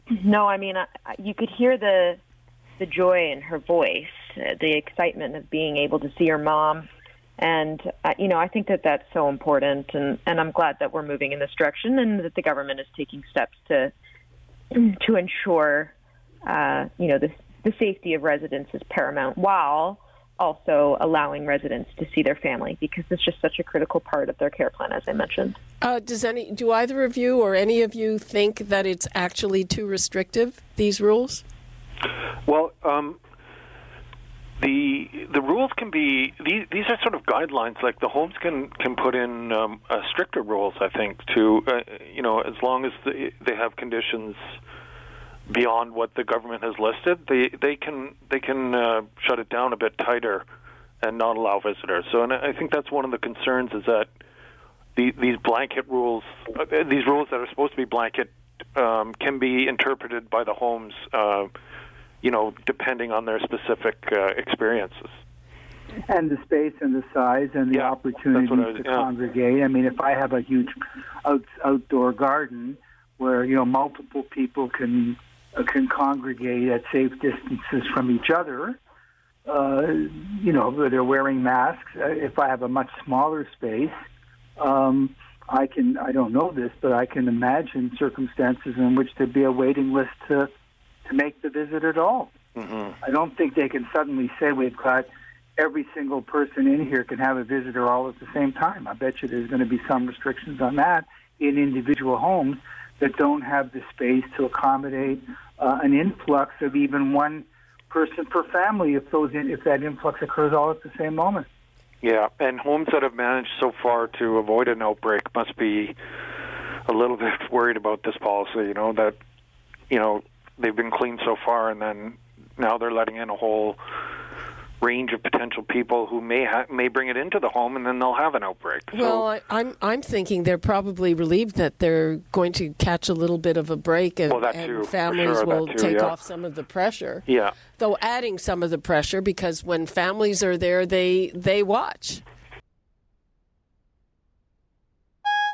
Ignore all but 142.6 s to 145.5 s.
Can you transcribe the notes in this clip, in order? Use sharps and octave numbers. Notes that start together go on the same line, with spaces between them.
G#5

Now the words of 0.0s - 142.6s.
no, I mean, I, you could hear the the joy in her voice, uh, the excitement of being able to see her mom, and uh, you know, I think that that's so important, and and I'm glad that we're moving in this direction, and that the government is taking steps to to ensure uh, you know, the, the safety of residents is paramount while also allowing residents to see their family because it's just such a critical part of their care plan, as I mentioned. Uh, does any, do either of you or any of you think that it's actually too restrictive, these rules? Well, um, the the rules can be these these are sort of guidelines. Like the homes can can put in um, uh, stricter rules. I think to uh, you know as long as the, they have conditions beyond what the government has listed, they they can they can uh, shut it down a bit tighter and not allow visitors. So, and I think that's one of the concerns is that the, these blanket rules, uh, these rules that are supposed to be blanket, um, can be interpreted by the homes, uh, you know, depending on their specific uh, experiences. And the space and the size and the Yeah, opportunity that's what I was- to yeah. congregate. I mean, if I have a huge out, outdoor garden where you know multiple people can can congregate at safe distances from each other, uh, you know, they're wearing masks. Uh, if I have a much smaller space, um, I can. I don't know this, but I can imagine circumstances in which there'd be a waiting list to to make the visit at all. Mm-hmm. I don't think they can suddenly say we've got every single person in here can have a visitor all at the same time. I bet you there's going to be some restrictions on that in individual homes that don't have the space to accommodate uh, an influx of even one person per family if those in, if that influx occurs all at the same moment. Yeah, and homes that have managed so far to avoid an outbreak must be a little bit worried about this policy. You know that you know they've been clean so far, and then now they're letting in a whole range of potential people who may ha- may bring it into the home, and then they'll have an outbreak. So, Well, I, I'm I'm thinking they're probably relieved that they're going to catch a little bit of a break, and, Well, that and too, families sure, that will too, take yeah. off some of the pressure. yeah, Though adding some of the pressure because when families are there, they they watch.